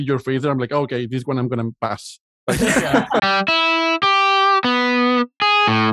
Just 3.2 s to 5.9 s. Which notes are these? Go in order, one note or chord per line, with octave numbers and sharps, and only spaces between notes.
G3
E4
G4
B3
G#4
A2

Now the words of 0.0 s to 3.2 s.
your face there, I'm like, okay, this one I'm gonna pass. Yeah.